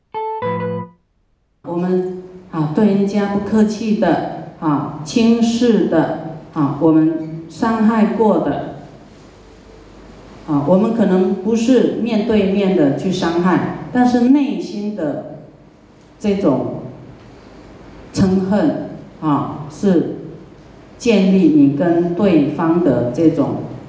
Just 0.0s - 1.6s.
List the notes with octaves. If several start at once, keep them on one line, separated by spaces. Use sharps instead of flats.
A4
A2 F3 B4
B4